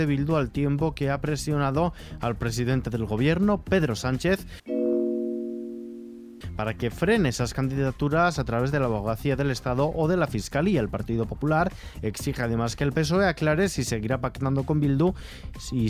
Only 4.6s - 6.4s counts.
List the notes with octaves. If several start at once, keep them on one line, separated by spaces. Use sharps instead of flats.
A#3 C#4 F4 B4 D#5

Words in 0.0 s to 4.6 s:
de Bildu al tiempo que ha presionado al presidente del gobierno, Pedro Sánchez,